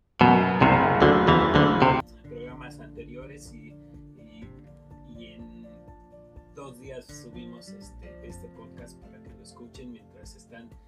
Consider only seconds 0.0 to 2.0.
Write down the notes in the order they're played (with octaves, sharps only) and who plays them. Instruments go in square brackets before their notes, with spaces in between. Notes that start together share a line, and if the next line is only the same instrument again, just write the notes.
[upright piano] F#2 [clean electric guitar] B2
[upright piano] F#1 [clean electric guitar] C2 C3
[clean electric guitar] D2 D3 [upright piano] F#3
[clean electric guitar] E2 E3
[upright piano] F#1
[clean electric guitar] D2 D3
C3